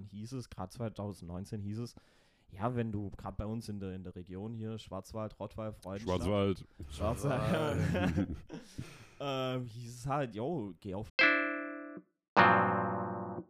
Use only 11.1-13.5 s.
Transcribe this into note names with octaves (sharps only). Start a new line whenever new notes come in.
D4 E4 C5
G2 A#2 F3 F#3 C4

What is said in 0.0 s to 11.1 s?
hieß es, gerade 2019 hieß es, ja, wenn du gerade bei uns in der, in der Region hier, Schwarzwald, Rottweil, Freudenstadt, Schwarzwald. Schwarzwald, ähm, hieß es halt, yo, geh auf